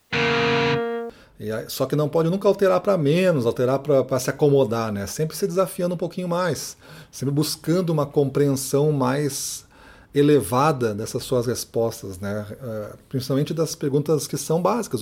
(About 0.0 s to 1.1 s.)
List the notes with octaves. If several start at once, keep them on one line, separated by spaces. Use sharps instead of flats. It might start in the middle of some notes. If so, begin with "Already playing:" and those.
E2 C#3 A#3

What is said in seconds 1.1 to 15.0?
Aí, só que não pode nunca alterar para menos, alterar para se acomodar, né? Sempre se desafiando um pouquinho mais, sempre buscando uma compreensão mais elevada dessas suas respostas, né? Uh, principalmente das perguntas que são básicas.